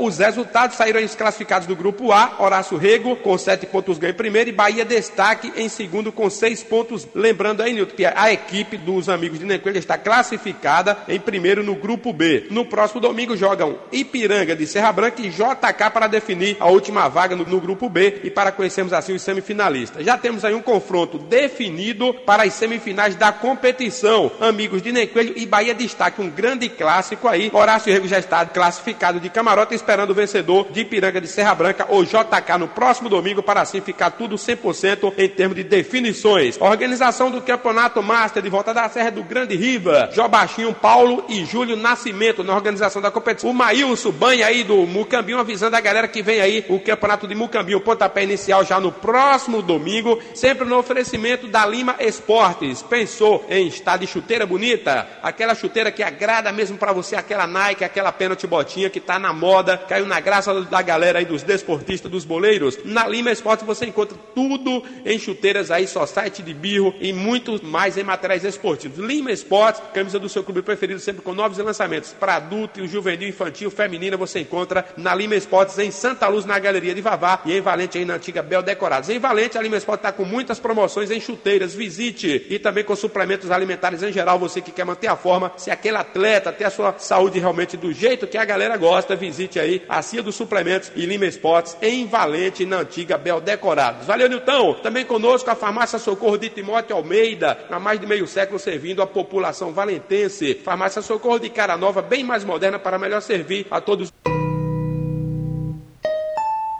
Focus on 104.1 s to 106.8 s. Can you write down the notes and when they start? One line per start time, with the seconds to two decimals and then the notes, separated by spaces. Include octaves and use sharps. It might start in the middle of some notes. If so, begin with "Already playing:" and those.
104.26 B1 D#3 B4
106.05 D#5
106.37 A5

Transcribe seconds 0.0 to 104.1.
os resultados, saíram os classificados do grupo A, Horácio Rego com sete pontos ganho em primeiro e Bahia destaque em segundo com seis pontos. Lembrando aí, Nilton, que a equipe dos amigos de Necoelha está classificada em primeiro no grupo B. No próximo domingo jogam Ipiranga de Serra Branca e JK para definir a última vaga no, no grupo B e para conhecermos assim os semifinalistas. Já temos aí um confronto definido para as semifinais da competição. Amigos de Necoelho e Bahia destaque um grande clássico aí. Horácio Rego já está classificado de camarote esperando o vencedor de Ipiranga de Serra Branca ou JK no próximo domingo para assim ficar tudo 100% em termos de definições. Organização do Campeonato Master de volta da Serra do Grande Riva, Jobachinho Paulo e Júlio Nascimento na organização da competição. O Maílson Banha aí do Mucambinho avisando a galera que vem aí o campeonato de Mucambinho, pontapé inicial já no próximo domingo, sempre no oferecimento da Lima Esportes. Pensou em estar de chuteira bonita? Aquela chuteira que agrada mesmo para você, aquela Nike, aquela pênalti botinha que tá na moda, caiu na graça da galera aí dos desportistas, dos boleiros. Na Lima Esportes você encontra tudo em chuteiras aí, só site de birro e muito mais em materiais esportivos. Lima Esportes, camisa do seu clube preferido, sempre com novos lançamentos para adulto, juvenil, infantil, feminina, você encontra na Lima Esportes em Santa Luz, na Galeria de Vavá e em Valente, aí na antiga Bel Decorados. Em Valente, a Lima Esportes está com muitas promoções em chuteiras, visite e também com suplementos alimentares em geral, você que quer manter a forma, se aquele atleta ter a sua saúde realmente do jeito que a galera gosta, visite aí a Cia dos Suplementos e Lima Esportes em Valente, na antiga Bel Decorados. Valeu, Nilton! Também conosco a farmácia Socorro de Timóteo Almeida, na mais mais de meio século servindo a população valentense. Farmácia Socorro de cara nova, bem mais moderna para melhor servir a todos